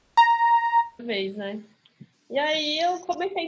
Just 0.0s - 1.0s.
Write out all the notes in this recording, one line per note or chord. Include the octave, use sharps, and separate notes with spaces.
A#5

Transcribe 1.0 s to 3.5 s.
vez, né? E aí eu comecei a